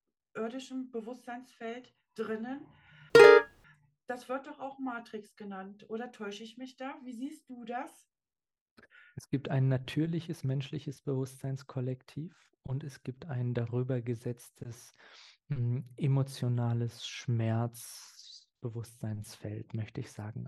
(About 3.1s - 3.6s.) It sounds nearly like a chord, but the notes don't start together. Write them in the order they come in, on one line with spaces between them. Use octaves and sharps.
A#4 G#4 D5